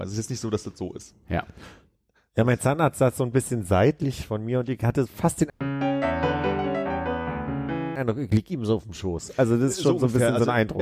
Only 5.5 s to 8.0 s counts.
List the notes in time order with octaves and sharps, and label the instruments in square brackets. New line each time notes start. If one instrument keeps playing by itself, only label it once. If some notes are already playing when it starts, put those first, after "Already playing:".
[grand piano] C#3
C#4 G5
E2 E5
D3 B4
G3 B4
F#5
C#4
E5
E2 G5
B3 B4
D2
C#3
E3